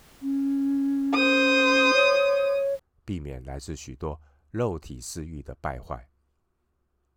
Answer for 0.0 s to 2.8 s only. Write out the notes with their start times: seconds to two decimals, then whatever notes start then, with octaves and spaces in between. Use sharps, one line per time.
0.22 C#4
1.14 C5 D#6
1.94 C#5